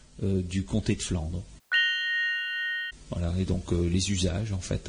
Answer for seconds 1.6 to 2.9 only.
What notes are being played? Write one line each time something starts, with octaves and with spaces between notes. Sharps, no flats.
F#6 A#6 F7 G7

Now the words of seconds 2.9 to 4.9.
Voilà, et donc euh, les usages en fait.